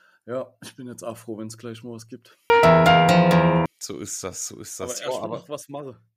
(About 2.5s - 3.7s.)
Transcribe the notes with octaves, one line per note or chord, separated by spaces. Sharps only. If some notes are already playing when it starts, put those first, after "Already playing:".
Already playing: A#4
E2 E5
E2 F5
F3
E2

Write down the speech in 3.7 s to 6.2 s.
So ist das, so ist das. Aber erst ja, aber was mache.